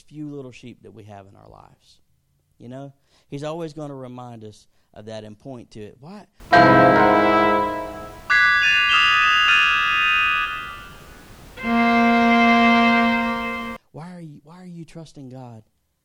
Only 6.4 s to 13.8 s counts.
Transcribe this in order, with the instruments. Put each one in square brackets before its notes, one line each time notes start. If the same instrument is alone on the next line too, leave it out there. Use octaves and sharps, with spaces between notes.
[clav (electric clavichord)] C2 E3 F3 [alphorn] G#2 [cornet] E4 [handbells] F5 G6
[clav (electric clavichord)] A#4 C5 F#5
[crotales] D6 F#6 G#6 B6 C7
F#6 A6 D#7 F7
D#6 F6 E7 F7 G7
D#6 D#7 E7
F6 G6 A6 D#7 F#7
[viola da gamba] A#3 C5